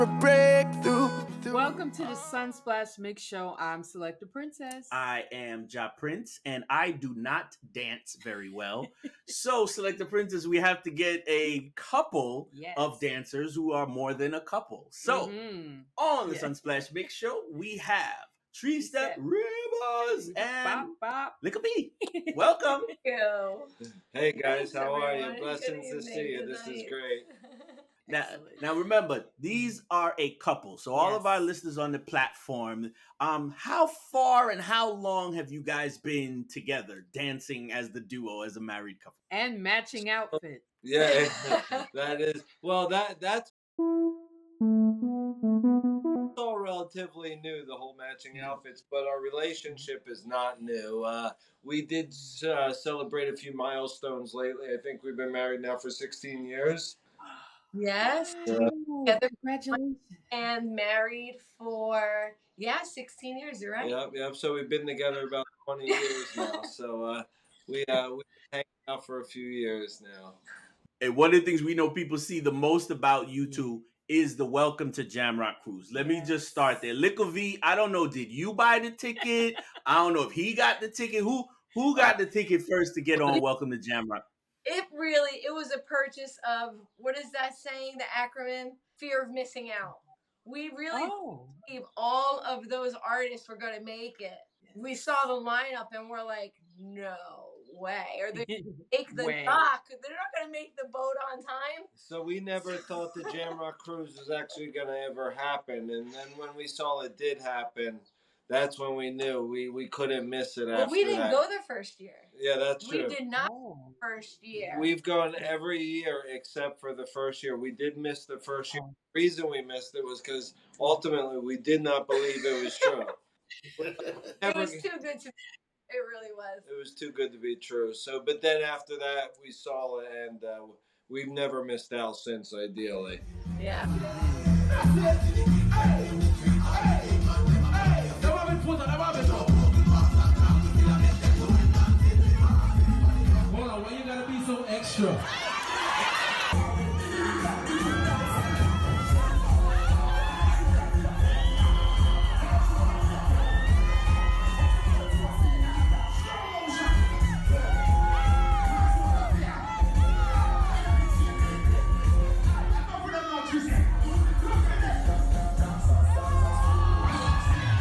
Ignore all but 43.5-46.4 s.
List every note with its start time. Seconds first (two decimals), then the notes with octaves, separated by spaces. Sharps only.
43.79 E4
44.61 A3
45.02 B3
45.43 A3
45.63 B3
45.83 B3
46.04 E4
46.15 B3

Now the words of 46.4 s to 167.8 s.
all relatively new, the whole matching outfits. But our relationship is not new. Uh, we did uh, celebrate a few milestones lately. I think we've been married now for 16 years. Yes, Ooh, Together- Congratulations. and married for yeah, sixteen years. You're right. Yep, yep. So we've been together about 20 years now. So uh, we uh, we hang out for a few years now. And one of the things we know people see the most about you two is the Welcome to Jamrock Cruise. Let me just start there. Likkle V, I don't know, did you buy the ticket? I don't know if he got the ticket. Who who got the ticket first to get on Welcome to Jamrock? It really it was a purchase of what is that saying? The acronym fear of missing out. We really Oh. believe all of those artists were going to make it. We saw the lineup and we're like, no way. Or they make the Way. dock. They're not going to make the boat on time. So we never thought the Jamrock cruise was actually going to ever happen, and then when we saw it did happen, that's when we knew we, we couldn't miss it. But after we didn't that. go the first year. Yeah, that's true. We did not Oh. first year. We've gone every year except for the first year. We did miss the first year. The reason we missed it was because ultimately we did not believe it was true. it Never- was too good to it really was. it was too good to be true. So, but then after that, we saw it, and uh, we've never missed out since. Ideally. Yeah. Hold on, why you gotta be so extra?